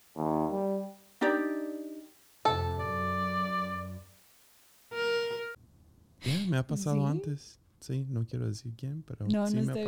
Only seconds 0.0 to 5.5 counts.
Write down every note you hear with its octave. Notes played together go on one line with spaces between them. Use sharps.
D#2
G3
D4 D#4 G4 D5
F2 C3 A4
F#2 D5
A#4